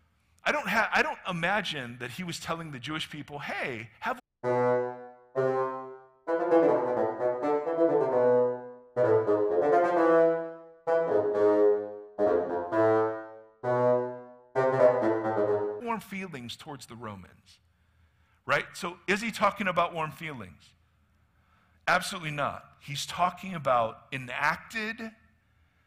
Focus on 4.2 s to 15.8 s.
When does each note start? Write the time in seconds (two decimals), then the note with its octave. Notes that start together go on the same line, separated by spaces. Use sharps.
4.44 B2
5.36 C3
6.28 E3
6.39 F3
6.51 E3
6.62 D3
6.68 B2
6.74 C3
6.85 B2
6.97 A2
7.20 B2
7.43 D3
7.66 E3
7.78 E3
7.88 D3
8.00 C3
8.12 B2
8.97 B2
9.04 A2
9.27 G#2
9.50 F2
9.61 D3
9.72 F3
9.84 F3
9.96 E3
10.88 E3
11.07 F2
11.11 G#2
11.34 G#2
12.19 G#2
12.26 F2
12.49 F2
12.72 A2
13.64 B2
14.56 C3
14.72 C3
14.79 B2
15.02 A2
15.24 A2
15.36 G#2
15.47 G#2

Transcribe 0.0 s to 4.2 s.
I don't, ha- I don't imagine that he was telling the Jewish people, hey, have